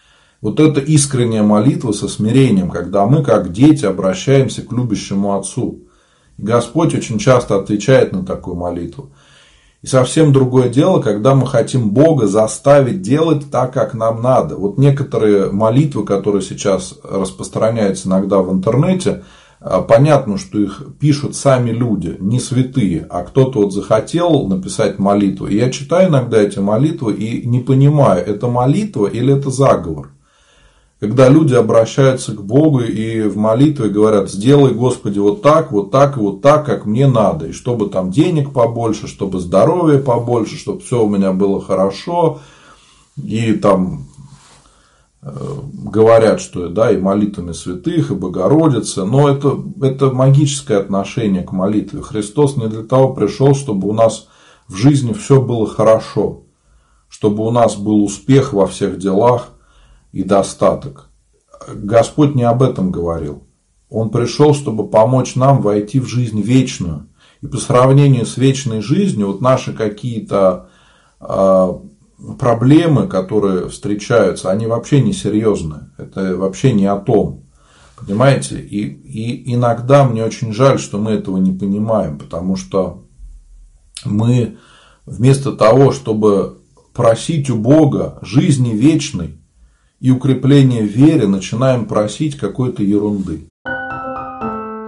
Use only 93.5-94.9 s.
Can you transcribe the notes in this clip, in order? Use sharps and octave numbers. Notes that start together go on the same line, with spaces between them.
C4 F#6
E6
C4
D#6
A3 E6